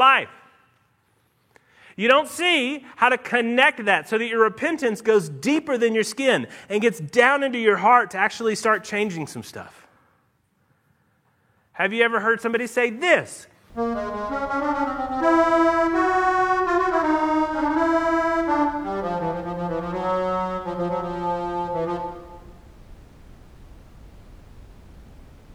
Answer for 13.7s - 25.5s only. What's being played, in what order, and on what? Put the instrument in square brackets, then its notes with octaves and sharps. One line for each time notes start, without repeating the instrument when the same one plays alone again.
[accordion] A#3
G#3
G#3
C#4
C#4
D4
C#4
C4
C4
C4
E4
F#4
F4
F#4
E4
D#4
C#4
D4
D#4
E4
D4
G3
F3
E3
F3
F3
F3
E3
F3
F#3
F3
F3
F#3
F3
E3
F3